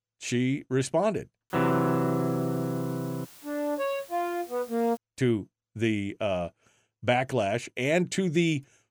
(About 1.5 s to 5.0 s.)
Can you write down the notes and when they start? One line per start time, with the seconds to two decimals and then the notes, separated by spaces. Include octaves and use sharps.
1.53 C3 E3 F#3
3.44 D4
3.79 C#5
4.10 F4
4.49 B3
4.69 A#3